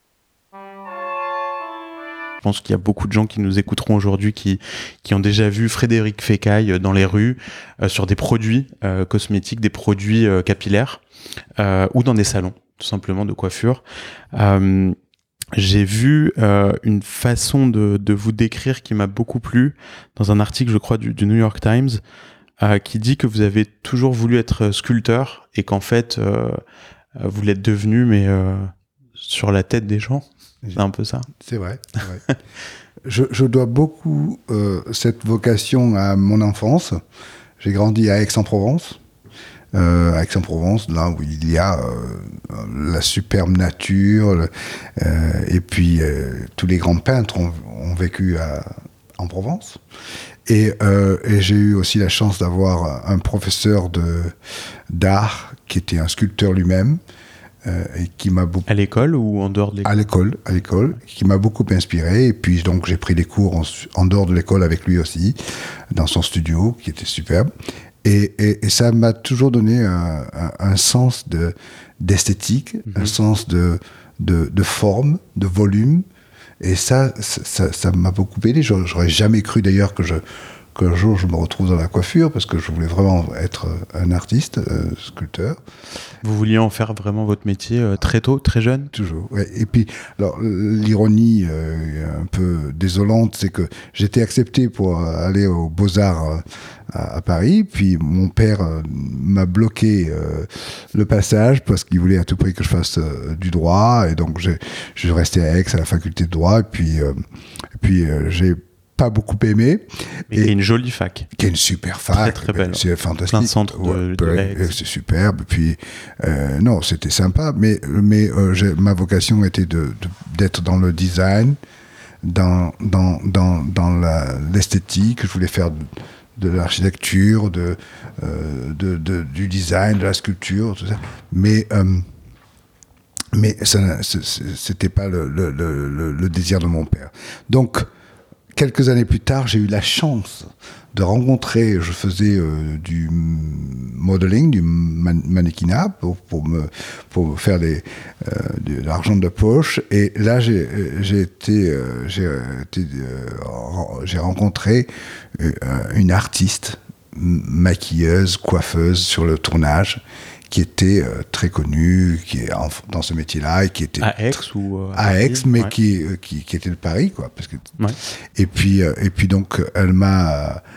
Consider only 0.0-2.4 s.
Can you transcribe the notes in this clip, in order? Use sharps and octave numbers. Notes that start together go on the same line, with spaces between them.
G3
F4 C#5 A5
E4
D4 D5